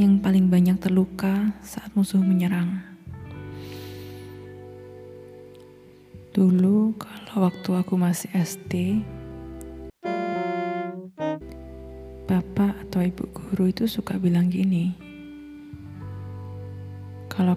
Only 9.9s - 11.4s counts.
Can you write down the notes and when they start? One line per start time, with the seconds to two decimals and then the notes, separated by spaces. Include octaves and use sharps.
10.05 F#3 G3 A3 F4
10.32 F3 F#3
11.20 D#3 C#4 D#4